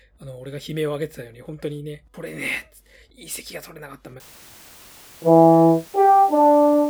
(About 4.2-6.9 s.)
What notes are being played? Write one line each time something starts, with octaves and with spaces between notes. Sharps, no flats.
E3
G4
D4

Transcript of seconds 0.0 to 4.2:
あの、俺が悲鳴を上げてたように、本当にね、これね、いい席が取れなかった。